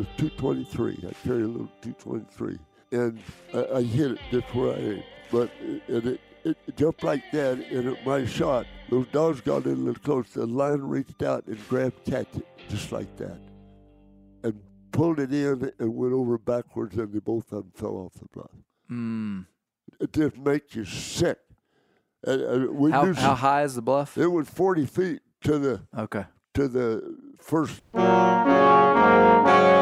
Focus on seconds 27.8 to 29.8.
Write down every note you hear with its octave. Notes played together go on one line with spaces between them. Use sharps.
A#2 F#3 A#3
A#2 C#3 F#3 C#4
G#2 F#3 A#3
G#2 C#3 F#3 C#4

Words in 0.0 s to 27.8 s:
was 223. I carry a little 223, and I, I hit it just where I aimed. But it, and it, it jumped like that, and at my shot, those dogs got in a little close. The lion reached out and grabbed Catchet just like that, and pulled it in and went over backwards, and they both of them fell off the bluff. Mm. It just makes you sick. And, and we How, how high is the bluff? it was 40 feet to the Okay. to the first